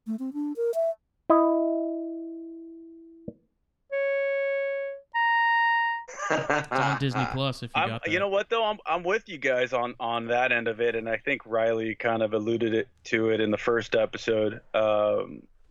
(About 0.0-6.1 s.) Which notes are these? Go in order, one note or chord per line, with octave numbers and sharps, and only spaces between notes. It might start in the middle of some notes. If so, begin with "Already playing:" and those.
A3
C4
D4
A#4
E5
E4 D#5
C#5
A#5